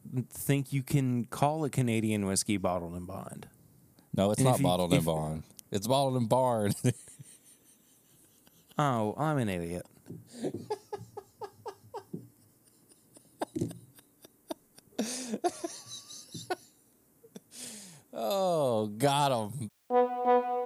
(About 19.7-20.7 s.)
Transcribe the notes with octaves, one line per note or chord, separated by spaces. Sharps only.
B3
B3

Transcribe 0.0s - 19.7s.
think you can call a Canadian whiskey bottled in bond. No, it's And if not you- bottled in bond. It's bottled in barn. Oh, I'm an idiot. oh, got them.